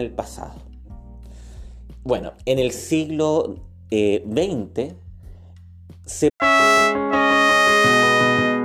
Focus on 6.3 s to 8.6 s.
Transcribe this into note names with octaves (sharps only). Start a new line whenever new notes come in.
C#4 E5
G#3
G#3
C#4
C#4 D#5
C#4
C#4
G#3
B2
B3
B2
B2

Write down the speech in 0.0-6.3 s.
el pasado. Bueno, en el siglo XX eh, se